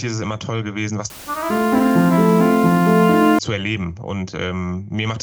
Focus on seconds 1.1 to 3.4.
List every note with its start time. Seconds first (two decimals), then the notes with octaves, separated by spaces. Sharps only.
1.28 D4
1.35 D#4
1.42 E4
1.50 A3 F4
1.72 C4 E4
1.80 F4
1.95 F3
2.11 E4
2.17 A3
2.40 C4 F4
2.64 F3
2.86 A3
3.08 D#4